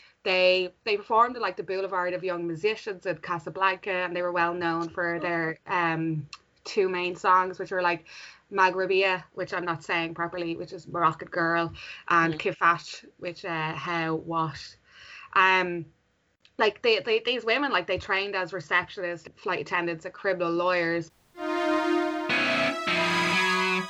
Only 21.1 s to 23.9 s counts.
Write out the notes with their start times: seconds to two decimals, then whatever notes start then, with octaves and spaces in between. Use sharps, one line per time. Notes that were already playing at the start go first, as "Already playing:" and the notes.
21.34 D#4 F4
22.30 B3 C#4 E5
22.88 F3 D#4 B5 D#6 G#6
23.33 F#3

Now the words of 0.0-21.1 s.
they they performed at like the Boulevard of Young Musicians in Casablanca, and they were well known for their um, two main songs, which were like Maghribia, which I'm not saying properly, which is Moroccan Girl, and Kifat, which uh, how what. Um, like they, they these women like they trained as receptionists flight attendants and criminal lawyers